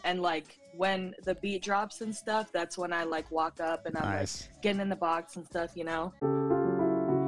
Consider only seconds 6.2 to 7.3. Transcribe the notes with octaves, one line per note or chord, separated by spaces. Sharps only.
C#3 G4 A4
F4 G4
F#3
E4 F#4
C#3 E4 F#4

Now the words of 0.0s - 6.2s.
And, like, when the beat drops and stuff, that's when I, like, walk up and I'm like, getting in the box and stuff, you know?